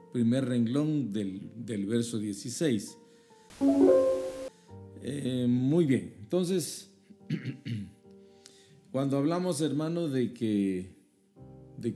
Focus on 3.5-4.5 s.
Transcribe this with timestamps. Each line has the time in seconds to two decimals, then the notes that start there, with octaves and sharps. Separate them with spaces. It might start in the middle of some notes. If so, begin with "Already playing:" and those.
3.61 C#4
3.67 E5
3.74 C#4
3.81 F#4
3.87 C5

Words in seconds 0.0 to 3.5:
primer renglón del, verso 16.